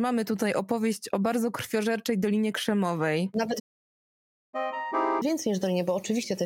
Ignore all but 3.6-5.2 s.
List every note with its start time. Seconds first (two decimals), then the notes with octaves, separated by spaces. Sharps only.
4.55 C4 D#5
4.73 A#5
4.93 C4 D#4 E4 G4 G#4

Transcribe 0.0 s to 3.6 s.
mamy tutaj opowieść o bardzo krwiożerczej Dolinie Krzemowej. Nawet